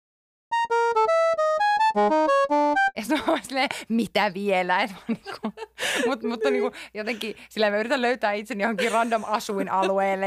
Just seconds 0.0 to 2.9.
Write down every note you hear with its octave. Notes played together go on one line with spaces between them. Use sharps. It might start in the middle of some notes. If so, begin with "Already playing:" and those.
A#5
A#4
A4
E5
D#5
G#5
A5
G#3
D#4
C#5
D4
G5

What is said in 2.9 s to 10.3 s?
Ja se on silleen, mitä vielä? Et mä niin kuin, mut, mutta niin kuin, jotenkin silleen mä yritän löytää itseni johonkin random asuinalueelle.